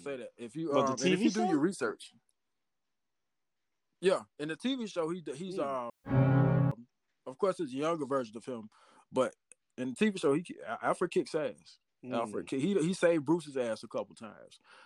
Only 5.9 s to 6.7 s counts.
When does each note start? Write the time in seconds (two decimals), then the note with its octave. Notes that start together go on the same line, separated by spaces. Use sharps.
6.07 A1 C3 C4 C#4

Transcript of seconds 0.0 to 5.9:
say that. If you But the um, and if TV you do your research, yeah, in the TV show, he he's Mm.